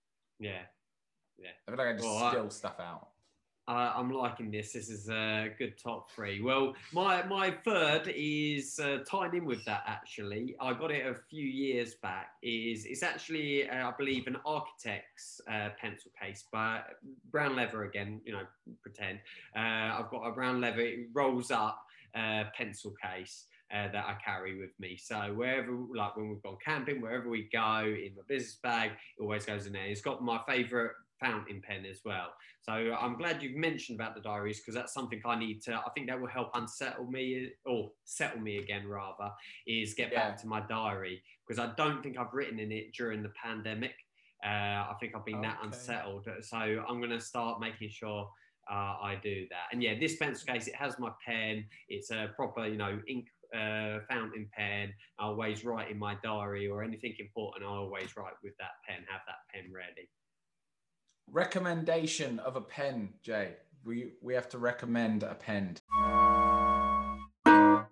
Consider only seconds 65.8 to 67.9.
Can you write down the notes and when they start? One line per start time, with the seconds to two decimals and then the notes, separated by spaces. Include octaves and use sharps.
65.90 C2 G#3 C#6
67.46 A2 G#3 D#4 B4 D6